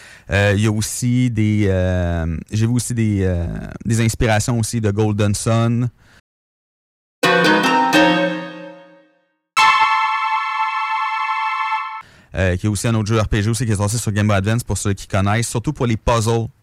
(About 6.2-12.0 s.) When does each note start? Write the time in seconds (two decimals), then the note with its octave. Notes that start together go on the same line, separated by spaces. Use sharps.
7.23 F3 F#4 B4 C5
7.44 G#3 D#4 B4
7.63 C4 A#5
7.93 F3 D#4 C5 C#5
9.57 A5 C6 C#6 E6